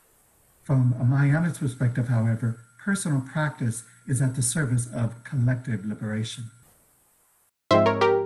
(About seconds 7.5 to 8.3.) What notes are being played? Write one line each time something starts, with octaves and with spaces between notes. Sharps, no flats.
G#2 F3 G#3 C4 C5 E5
A#4 C#5
G4 A#4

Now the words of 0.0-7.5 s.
from a Mahayana perspective, however, personal practice is at the service of collective liberation.